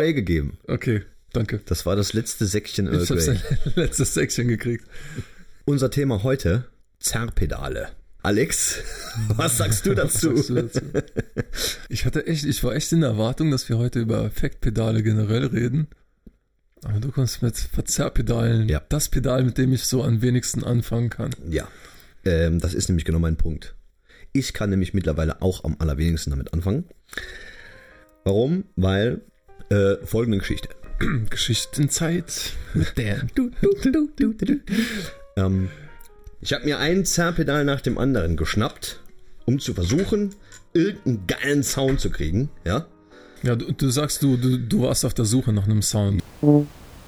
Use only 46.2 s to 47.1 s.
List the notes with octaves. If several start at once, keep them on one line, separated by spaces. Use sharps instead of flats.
D3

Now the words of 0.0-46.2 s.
Grey gegeben. Okay, danke. Das war das letzte Säckchen Earl Ich habe Grey. letztes Säckchen gekriegt. Unser Thema heute, Zerrpedale. Alex, was sagst du dazu? Sagst du dazu? Ich hatte echt, ich war echt in der Erwartung, dass wir heute über Effektpedale generell reden. Aber du kommst mit Verzerrpedalen. Ja. Das Pedal, mit dem ich so am wenigsten anfangen kann. Ja, ähm, das ist nämlich genau mein Punkt. Ich kann nämlich mittlerweile auch am allerwenigsten damit anfangen. Warum? Weil äh, folgende Geschichte. Geschichtenzeit mit Dan. Ähm, ich habe mir ein Zerrpedal nach dem anderen geschnappt, um zu versuchen, irgendeinen geilen Sound zu kriegen. Ja, Ja, du, du sagst, du, du, du warst auf der Suche nach einem Sound.